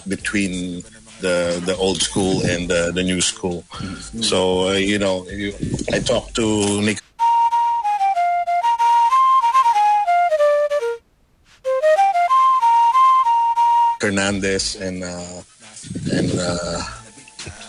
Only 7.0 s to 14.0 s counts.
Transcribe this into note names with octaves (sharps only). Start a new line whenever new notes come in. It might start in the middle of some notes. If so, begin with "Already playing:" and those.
A#5
A#5
G#5
G5
F5
F5
A#5
A#5
C6
A#5
C6
A#5
G#5
F5
D#5
D5
D5
A#4
C5
D#5
G5
F5
C6
A#5
C6
A#5
A#5